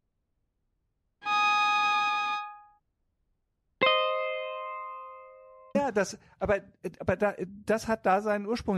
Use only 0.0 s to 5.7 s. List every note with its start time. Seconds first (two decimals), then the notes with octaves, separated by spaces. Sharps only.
1.25 G#5 D#6
3.83 C5 D#5